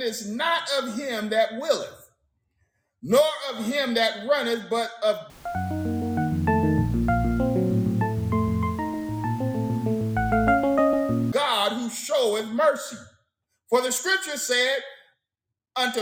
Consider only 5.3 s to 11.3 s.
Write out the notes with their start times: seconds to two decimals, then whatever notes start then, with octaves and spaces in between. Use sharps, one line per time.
5.45 F5
5.55 F#2 F#5
5.71 D#4
5.85 A#3
6.02 A#3
6.17 D#3 F#5
6.32 F2
6.47 A3 A5
6.63 D#3
6.78 A#1
6.94 A#2
7.08 A#1 F5
7.24 A#2
7.40 C4
7.56 F#3
7.70 A2
7.86 A2
8.01 A3 A5
8.17 F2
8.32 A3 C6
8.48 F2
8.63 A3 C6
8.79 D#4 A#5
8.94 D#4
9.09 A2
9.24 A#2 A5
9.40 C4
9.55 A3
9.70 A#2
9.86 A3
10.01 A2
10.17 A1 F#5
10.32 A3 F5
10.47 C#4 F5
10.63 C#4
10.78 C#4 D#5
10.93 C#4
11.09 A#2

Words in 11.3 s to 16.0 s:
God who showeth mercy. For the scripture said unto